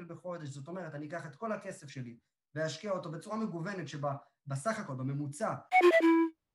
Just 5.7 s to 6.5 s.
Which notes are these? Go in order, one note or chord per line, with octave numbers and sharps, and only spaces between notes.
F#5
F4
E5
E4